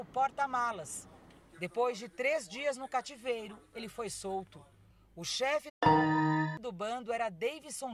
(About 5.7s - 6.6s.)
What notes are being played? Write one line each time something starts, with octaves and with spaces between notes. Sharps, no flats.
D#3 D#4 F5 A#5 B5 A6